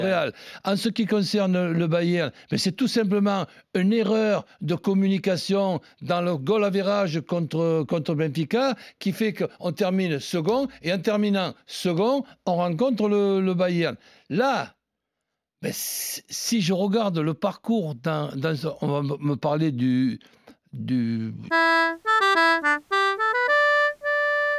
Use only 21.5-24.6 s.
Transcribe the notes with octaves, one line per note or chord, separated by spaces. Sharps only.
E4
A4
G4
E4
D4
G4
A4
B4
D5
D5